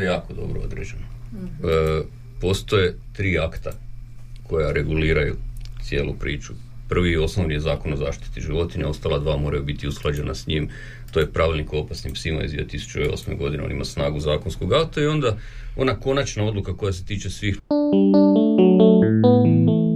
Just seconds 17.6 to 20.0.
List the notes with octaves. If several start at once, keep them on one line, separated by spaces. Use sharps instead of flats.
D4
G3
D4
A3
F#3
A3
A2
B3
E3
A3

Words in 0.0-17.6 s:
jako dobro određeno. E, postoje tri akta koja reguliraju cijelu priču. Prvi i osnovni je zakon o zaštiti životinja, ostala dva moraju biti usklađena s njim. To je pravilnik o opasnim psima iz 2008. godine, on ima snagu zakonskog akta i onda ona konačna odluka koja se tiče svih